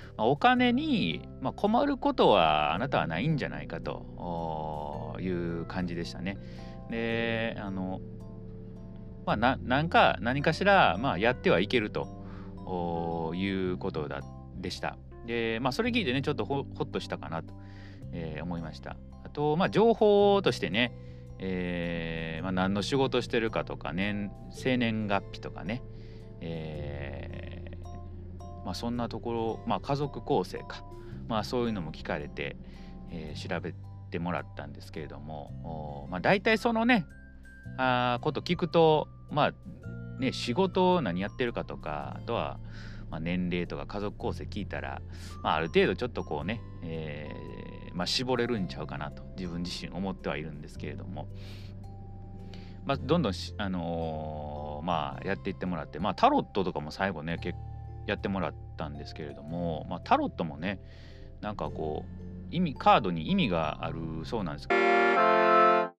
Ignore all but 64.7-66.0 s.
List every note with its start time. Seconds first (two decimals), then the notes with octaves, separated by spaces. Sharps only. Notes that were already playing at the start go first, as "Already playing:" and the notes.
Already playing: G3 A#3 C#4 F4
65.14 F3 A3 C4 F4 A4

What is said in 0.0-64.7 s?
まあ、お金に、まあ、困ることはあなたはないんじゃないかという感じでしたね。であのまあななんか何かしら、まあ、やってはいけるということだでした。でまあそれ聞いてねちょっとほほっとしたかなと、えー、思いました。あとまあ情報としてねえーまあ、何の仕事してるかとか年生年月日とかね、えーまあ、そんなところ、まあ、家族構成か、まあ、そういうのも聞かれて、えー、調べてもらったんですけれども、まあ、大体そのねあこと聞くとまあね仕事何やってるかとかあとは、まあ、年齢とか家族構成聞いたら、まあ、ある程度ちょっとこうね、えーまあ、絞れるんちゃうかなと自分自身思ってはいるんですけれども、まあ、どんどんあのー、まあ、やっていってもらって、まあ、タロットとかも最後ね結やってもらったんですけれども、まあ、タロットもねなんかこう意味カードに意味があるそうなんです。